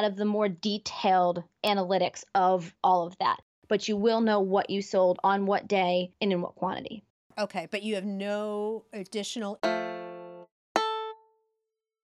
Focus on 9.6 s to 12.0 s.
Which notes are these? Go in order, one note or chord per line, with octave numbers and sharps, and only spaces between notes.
F3 A3
A4